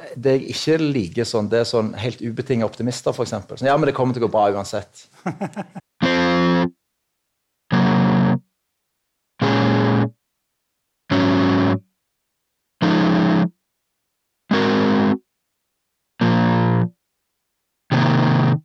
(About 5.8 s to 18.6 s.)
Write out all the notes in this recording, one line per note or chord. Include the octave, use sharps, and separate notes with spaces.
F3 C4 F4 C5
C3 F#3 A#3
A#2 G#3 C#4 G#4
G#2 F#3 C#4
F3 G#3 D#4
G#3 C4 F#4 A#4
A#2 F3 A#3
C3 D#3 A#3